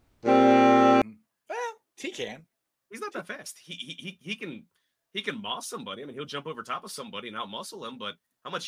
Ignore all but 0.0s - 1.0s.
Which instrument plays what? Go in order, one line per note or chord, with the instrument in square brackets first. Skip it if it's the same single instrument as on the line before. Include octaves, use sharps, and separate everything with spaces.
[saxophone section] A#2 G3 C4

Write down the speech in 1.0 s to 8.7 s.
Well, he can. He's not that fast. He he he, he can he can moss somebody. I mean, he'll jump over top of somebody and out muscle him, but how much